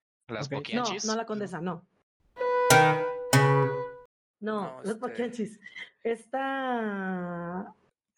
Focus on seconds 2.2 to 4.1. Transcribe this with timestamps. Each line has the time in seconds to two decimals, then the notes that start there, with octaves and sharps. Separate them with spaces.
2.38 B4
2.70 D#3
3.33 C#3 B4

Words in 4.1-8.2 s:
No, No, los este- poquianchis. Esta,